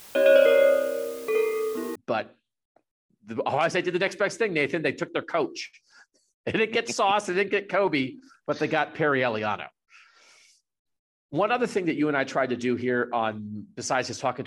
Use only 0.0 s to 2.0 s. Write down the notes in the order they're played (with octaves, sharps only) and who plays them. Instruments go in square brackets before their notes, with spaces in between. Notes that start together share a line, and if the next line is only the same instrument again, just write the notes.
[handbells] C4 E4 G4 C#5 D#5
C#5 D#5
C5 D5
A#4
A4
A#4
B3 E4 G4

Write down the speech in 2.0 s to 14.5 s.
But the, Ohio State did the next best thing, Nathan. They took their coach. They didn't get Sauce, they didn't get Coby, but they got Perry Eiliano. One other thing that you and I tried to do here on, besides just talking